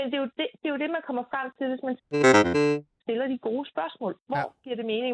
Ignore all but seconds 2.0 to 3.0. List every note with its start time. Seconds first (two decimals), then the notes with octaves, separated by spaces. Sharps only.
2.13 D3
2.23 C3
2.33 G#2
2.44 F2
2.54 D3